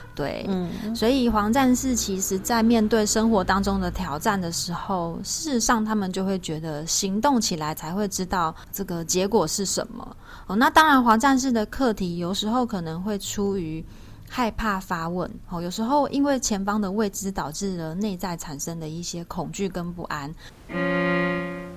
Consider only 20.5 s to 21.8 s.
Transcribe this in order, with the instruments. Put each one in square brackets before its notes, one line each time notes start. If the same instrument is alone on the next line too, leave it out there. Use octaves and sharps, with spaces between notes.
[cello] F3 C#4